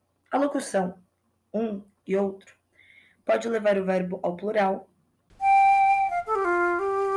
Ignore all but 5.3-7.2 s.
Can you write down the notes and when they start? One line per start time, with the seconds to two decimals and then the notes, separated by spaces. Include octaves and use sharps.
5.41 G5
6.10 F5
6.27 A4
6.35 G4
6.45 F4
6.79 G4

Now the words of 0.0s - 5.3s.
A locução um e outro pode levar o verbo ao plural